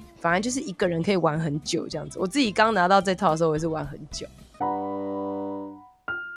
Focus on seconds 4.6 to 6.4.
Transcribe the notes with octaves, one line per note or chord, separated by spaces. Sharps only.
G2 F#5 A#5 B5
F6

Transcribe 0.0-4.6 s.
反而就是一个人可以玩很久这样子。我自己刚拿到这套的时候，我也是玩很久。